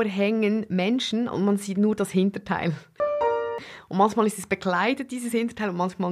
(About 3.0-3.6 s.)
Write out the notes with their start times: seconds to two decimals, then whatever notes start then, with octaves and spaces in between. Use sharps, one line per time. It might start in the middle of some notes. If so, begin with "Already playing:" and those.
Already playing: D5 D6
3.21 A#4 A#5